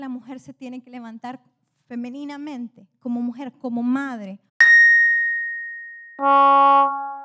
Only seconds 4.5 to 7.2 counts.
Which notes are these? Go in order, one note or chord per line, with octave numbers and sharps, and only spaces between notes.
A#6
C#4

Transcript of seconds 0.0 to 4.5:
la mujer se tiene que levantar femeninamente, como mujer, como madre,